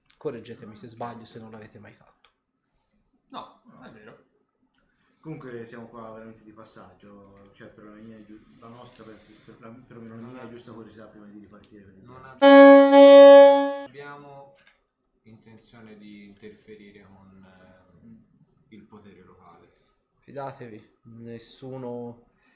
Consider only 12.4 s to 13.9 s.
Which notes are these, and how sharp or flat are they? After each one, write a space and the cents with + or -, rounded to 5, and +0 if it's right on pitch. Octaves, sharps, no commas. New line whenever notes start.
C#4 +0
C#4 +15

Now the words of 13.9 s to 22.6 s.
abbiamo intenzione di interferire con eh, il potere locale. Fidatevi, nessuno